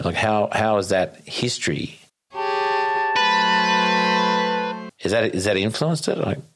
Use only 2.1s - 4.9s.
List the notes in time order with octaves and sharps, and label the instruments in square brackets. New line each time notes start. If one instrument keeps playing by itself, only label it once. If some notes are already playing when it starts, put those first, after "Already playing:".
[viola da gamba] G4 G#4 C#5 [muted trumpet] A5
[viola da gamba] F#3 A3 C5 [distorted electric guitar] B4